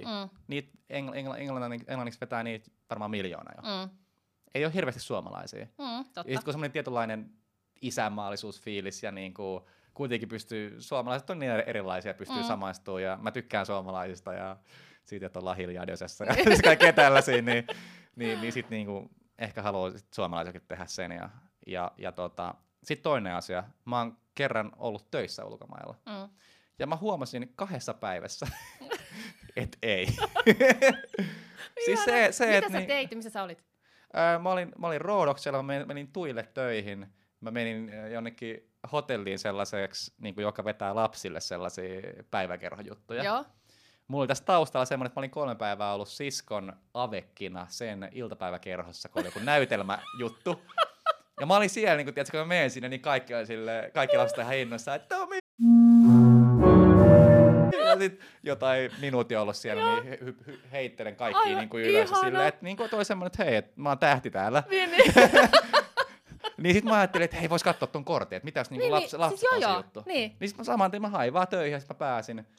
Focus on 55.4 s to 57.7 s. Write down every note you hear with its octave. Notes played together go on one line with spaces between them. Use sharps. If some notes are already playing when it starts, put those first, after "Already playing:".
A#3
B2
D2 G2 F#3 D#4
A#2 D#3 E3 D5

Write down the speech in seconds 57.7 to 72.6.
Ja sit jotain minuutin ollut siellä, niin hy, hy, heittelen kaikkia Aivan niin kuin ylös. Silleen, että niin kuin toi semmoinen, että hei, että mä oon tähti täällä. Niin, niin. Niin sit mä ajattelin, että hei, vois katsoa ton kortin, että mitäs niinku Niin, lapsi, niin, lapsi siis joo, juttu. niin. niin sit mä saman tien mä hain vaan töihin ja sit mä pääsin.